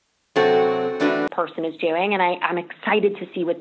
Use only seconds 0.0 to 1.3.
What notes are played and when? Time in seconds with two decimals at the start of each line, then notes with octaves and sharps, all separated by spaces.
0.36 C3 F#3 C4 F#4 A4
1.00 E3 A3 D4 F#4 B4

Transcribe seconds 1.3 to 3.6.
person is doing and I, am excited to see what